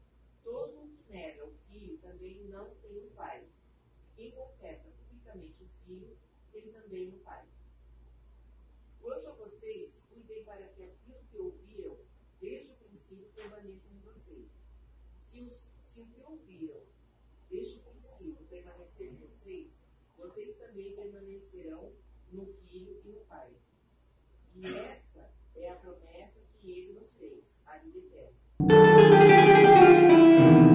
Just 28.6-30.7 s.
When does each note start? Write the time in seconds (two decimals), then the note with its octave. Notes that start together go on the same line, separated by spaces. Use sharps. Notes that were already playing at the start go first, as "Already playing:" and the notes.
Already playing: F#2 D#3
28.70 A4
28.84 A4
28.98 G#4
29.12 G4
29.21 G#4
29.29 G4
29.38 G#4
29.47 G4
29.55 G#4
29.64 G4
29.76 F#4
29.81 F4
30.09 E4
30.37 E2 C3 D#3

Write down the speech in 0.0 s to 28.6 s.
Todo o que nega o Filho também não tem o Pai. Quem confessa publicamente o Filho tem também o Pai. Quanto a vocês, cuidem para que aquilo que ouviram desde o princípio permaneça em vocês. Se, os, se o que ouviram desde o princípio permanecer em vocês, vocês também permanecerão no Filho e no Pai. E esta é a promessa que ele nos fez, a vida.